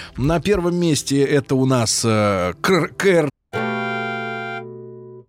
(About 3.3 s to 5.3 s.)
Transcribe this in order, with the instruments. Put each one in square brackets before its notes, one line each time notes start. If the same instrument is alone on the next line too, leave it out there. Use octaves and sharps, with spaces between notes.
[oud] B2 A3 G4 [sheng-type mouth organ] F5 G5